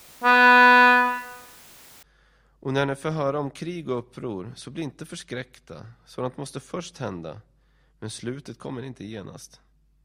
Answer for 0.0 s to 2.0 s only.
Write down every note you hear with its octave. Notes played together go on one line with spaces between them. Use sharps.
B3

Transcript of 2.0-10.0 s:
Och när ni får höra om krig och uppror, så bli inte förskräckta. Sådant måste först hända, men slutet kommer inte genast.